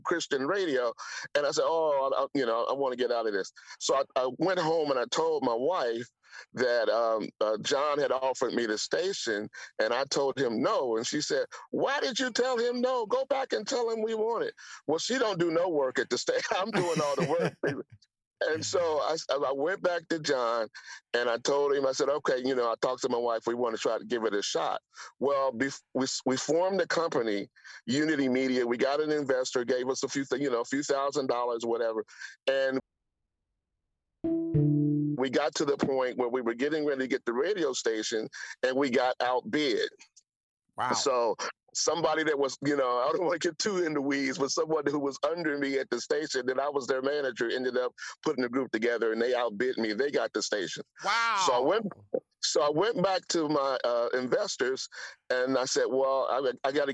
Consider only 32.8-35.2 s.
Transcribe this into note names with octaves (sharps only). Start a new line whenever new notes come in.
E4
D3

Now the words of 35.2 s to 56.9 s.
we got to the point where we were getting ready to get the radio station and we got outbid. Wow. So somebody that was, you know, I don't want to get too in the weeds, but someone who was under me at the station that I was their manager ended up putting the group together and they outbid me. They got the station. Wow. So I went so I went back to my uh, investors and I said, "Well, I, I got to